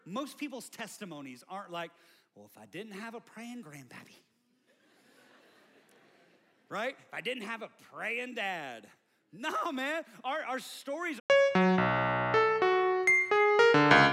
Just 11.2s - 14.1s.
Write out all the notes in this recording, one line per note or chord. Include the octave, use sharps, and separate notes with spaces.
C#5
F#3
B1
A4
F#4
C7
G#4
A#4
D3
C#2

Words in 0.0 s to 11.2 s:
most people's testimonies aren't like, well, if I didn't have a praying grandpappy, right? If I didn't have a praying dad. No, man. Our, our stories